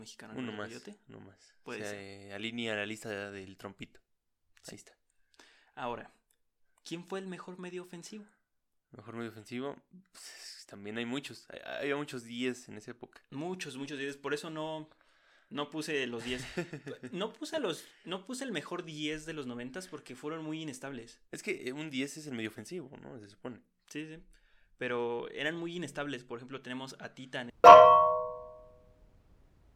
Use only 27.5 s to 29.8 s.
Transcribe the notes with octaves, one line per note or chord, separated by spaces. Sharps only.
B4 D#5 F5 A#5 C6 C#6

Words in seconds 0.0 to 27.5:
mexicano. Uno más, Coyote. uno más. Puede o sea, ser. eh, alinea la lista del trompito. Ahí está. Ahora, ¿quién fue el mejor medio ofensivo? Mejor medio ofensivo, pues, también hay muchos. Había muchos 10 en esa época. Muchos, muchos 10. Por eso no, no puse los 10. No puse, los, no puse el mejor 10 de los 90 porque fueron muy inestables. Es que eh, un 10 es el medio ofensivo, ¿no? Se supone. Sí, sí. Pero eran muy inestables. Por ejemplo, tenemos a Tita en